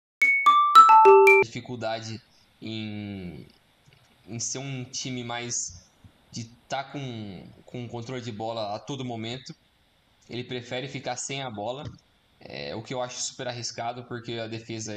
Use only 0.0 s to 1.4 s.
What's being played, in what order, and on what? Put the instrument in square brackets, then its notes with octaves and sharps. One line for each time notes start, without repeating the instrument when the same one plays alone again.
[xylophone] C#7
D6
E6
A5
G4
D7